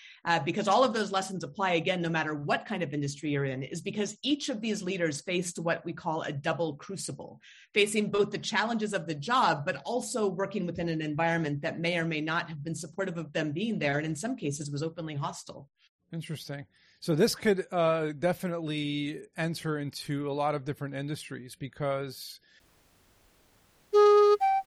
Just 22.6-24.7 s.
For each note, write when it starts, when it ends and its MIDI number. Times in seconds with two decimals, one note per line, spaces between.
23.93 24.34 68
24.41 24.58 79